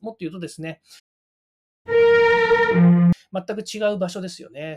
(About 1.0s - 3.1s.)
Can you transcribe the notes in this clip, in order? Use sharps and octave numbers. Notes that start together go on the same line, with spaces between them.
A#4
F3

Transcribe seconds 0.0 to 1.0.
もっと言うとですね、